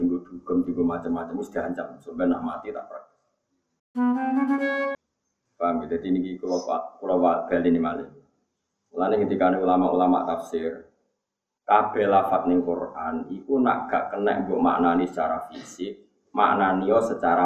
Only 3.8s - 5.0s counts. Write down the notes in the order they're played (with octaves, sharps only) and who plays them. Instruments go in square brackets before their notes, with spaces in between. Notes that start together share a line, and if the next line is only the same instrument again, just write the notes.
[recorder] B3
C4
C#4
C#4
C#5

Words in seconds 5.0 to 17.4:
Paham ya? Jadi ini kalau kalau bel ini malah. Mulanya ketika ulama-ulama tafsir, kabeh lafat ning Quran, iku nak gak kena mbok maknani secara fisik, maknani secara